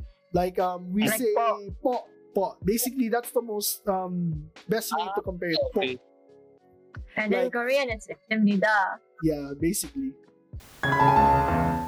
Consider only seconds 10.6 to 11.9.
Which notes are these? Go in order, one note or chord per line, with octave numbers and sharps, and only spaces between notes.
C#3 G#6
B5
C#3 A5
G#5
C#2 A5
C#3
E2